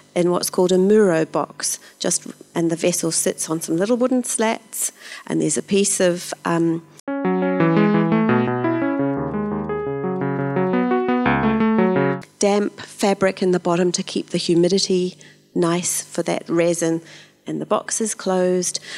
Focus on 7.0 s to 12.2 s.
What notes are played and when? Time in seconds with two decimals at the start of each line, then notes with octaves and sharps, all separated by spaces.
7.08 C#4
7.25 F#3
7.42 C#4
7.60 E3
7.76 G#3
7.94 E3
8.12 A3
8.29 B2
8.47 B2
8.64 E4
8.82 C#4
8.99 C#3
9.17 D#2
9.34 G#3
9.51 D#2
9.69 G#4
9.86 C#3
10.04 F#3
10.21 C#3
10.39 C#3
10.56 F#3
10.73 B3
10.91 F#4
11.08 B3
11.26 C#2
11.43 A3
11.60 A3
11.78 F#3
11.96 C#3